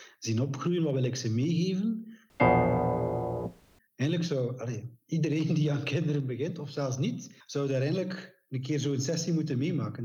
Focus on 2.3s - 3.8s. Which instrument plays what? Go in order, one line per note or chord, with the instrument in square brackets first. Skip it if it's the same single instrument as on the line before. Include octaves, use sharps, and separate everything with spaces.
[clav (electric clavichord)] A#1 E2 B2 B3 C5 F5